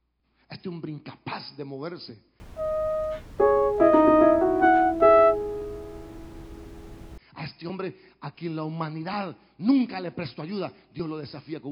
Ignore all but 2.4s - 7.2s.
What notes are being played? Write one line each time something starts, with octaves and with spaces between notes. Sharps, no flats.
D#5
G#4 C#5
E4 D#5
D#4
D#4
E4
F#4
E4 F#5
G#4 E5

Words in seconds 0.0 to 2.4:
A este hombre incapaz de moverse